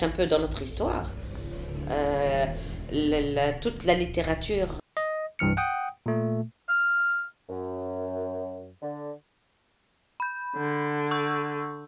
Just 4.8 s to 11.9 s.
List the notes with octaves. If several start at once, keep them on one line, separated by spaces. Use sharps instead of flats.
D#5
C2 G2 E3 F6 C#7
F#5 G5 D#6
A#2 A3
F6
F#2
D3
B5 G6
D3
C#6 E6 G6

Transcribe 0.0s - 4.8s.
un peu dans notre histoire toute la littérature